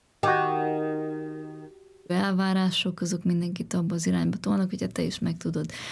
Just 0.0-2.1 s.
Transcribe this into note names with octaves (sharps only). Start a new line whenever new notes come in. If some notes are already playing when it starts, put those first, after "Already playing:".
D#3 F#4 G4